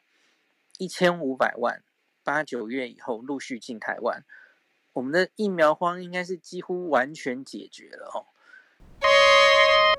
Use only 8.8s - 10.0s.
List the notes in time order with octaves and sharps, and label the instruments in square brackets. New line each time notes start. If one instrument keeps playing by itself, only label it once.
[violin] C#5 [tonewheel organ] D#5 C6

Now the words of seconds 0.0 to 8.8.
一千五百万，八九月以后陆续进台湾，我们的疫苗荒应该是几乎完全解决了哦。